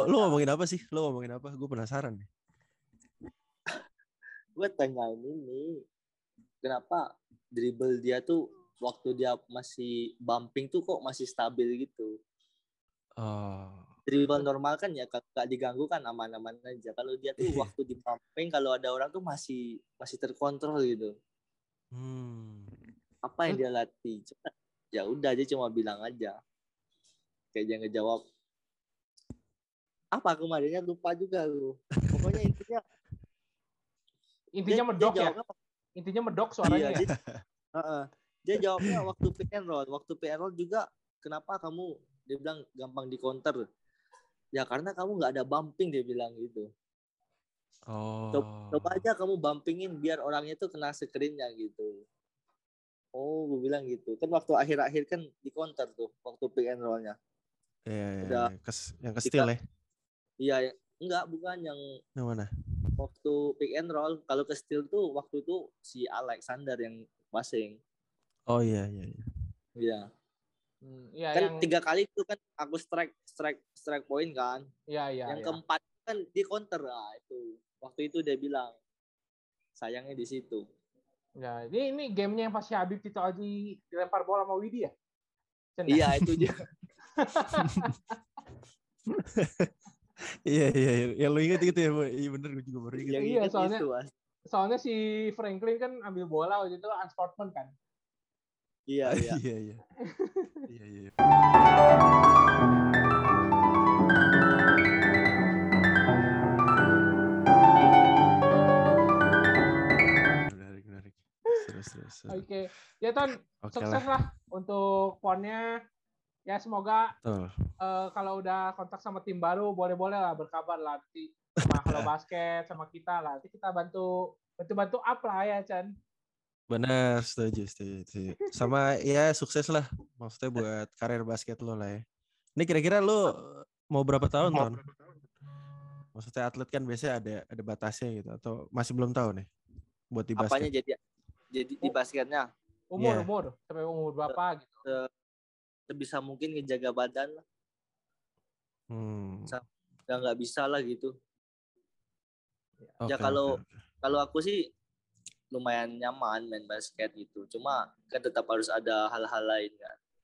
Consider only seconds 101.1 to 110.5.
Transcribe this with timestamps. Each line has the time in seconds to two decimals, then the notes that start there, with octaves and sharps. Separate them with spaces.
101.19 D2 D3 G5
101.31 A5
101.43 B5
101.54 D2 D3 A5
101.65 F#5
101.77 D5
101.89 E2 D3 E5
102.00 C#6
102.12 B5
102.23 E2 D3 C#6
102.36 D6
102.48 G6
102.58 E2 B2
102.94 E2 B2 A6
103.04 D6
103.11 E6
103.25 C#6
103.28 G2 E3 D6
103.52 A5
103.63 G2 E3 B5
103.74 C#6
103.86 B5
103.98 F#2 C#3 E3
104.09 G6
104.16 F#6
104.21 G6
104.33 F#2 C#3 E3 A6
104.42 E6
104.51 F#6
104.59 A6
104.67 G2 E3 G6
104.78 C#7
104.85 B6
105.02 G2 E3 A6
105.14 B6
105.25 B6
105.38 F#2 E3
105.72 F#2 E3 B6
105.84 A6
105.95 G6
106.07 C#2 B2
106.42 C#2 B2
106.59 D6
106.68 E6
106.77 G2 E3 F#6
107.12 G2 E3
107.46 C#2 C#3 E3 G5
107.63 A5
107.76 F#5
107.81 C#2 C#3 E3 G5
107.93 F#5
108.05 F#5
108.16 D3 G5
108.20 G2
108.42 C#5
108.51 G2 D3 D5
108.68 C#5
108.86 G2 E3 D5
108.98 B5
109.09 D6
109.20 G2 E3 F#6
109.33 G6
109.44 A6
109.55 D2 C#3 E3 B6
109.90 D2 C#3 E3 B6
109.99 C#7
110.08 B6
110.16 A6
110.25 D3 G6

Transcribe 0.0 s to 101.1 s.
lu ngomongin apa sih? Lu ngomongin apa? Gue penasaran nih. Gue tanyain ini. Kenapa dribble dia tuh waktu dia masih bumping tuh kok masih stabil gitu. Oh. dribble normal kan ya nggak diganggu kan aman-aman aja. Kalau dia tuh waktu di pumping kalau ada orang tuh masih masih terkontrol gitu. Hmm. Apa yang dia latih? Ya udah dia cuma bilang aja. Kayak dia ngejawab. Apa kemarinnya lupa juga lu. Pokoknya intinya Intinya dia- medok dia ya. jawabnya- Intinya medok Iya, suaranya ya. dia, Heeh. dia jawabnya waktu pick and roll. Waktu pick and roll juga kenapa kamu dia bilang gampang di counter. Ya karena kamu nggak ada bumping dia bilang gitu. Oh. Coba, coba aja kamu bumpingin biar orangnya tuh kena screennya gitu. Oh, gue bilang gitu. Kan waktu akhir-akhir kan di counter tuh, waktu pick and roll-nya. Iya, iya, Udah. iya. Kes, yang ke steal ya. Iya, ya. enggak bukan yang Yang mana? Waktu pick and roll. Kalau ke steal tuh waktu itu si Alexander yang passing. Oh iya, iya, iya. Iya. Hmm, Iya Kan yang tiga kali itu kan aku strike strike strike point kan. iya iya. yang iya. keempat kan di counter. Nah, itu. Waktu itu dia bilang sayangnya di situ. Ya, ini ini gamenya yang pas si Habib Tito Aji dilempar bola sama Widi ya? Ya? Iya, itu dia. Iya iya iya. Yang lu inget gitu ya, Bu? Iya bener gue juga baru inget. Yang Iya, inget soalnya- itu. Soalnya si Franklin kan ambil bola waktu itu unsportsman kan. Iya, iya. Iya iya. Iya iya